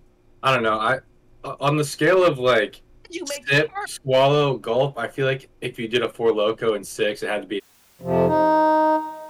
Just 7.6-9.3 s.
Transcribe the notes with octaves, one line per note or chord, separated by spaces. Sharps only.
F2 C3 F3
D#4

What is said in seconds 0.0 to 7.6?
I don't know. I uh, on the scale of like Did you make sip, it swallow, gulp. I feel like if you did a Four Loko and six, it had to be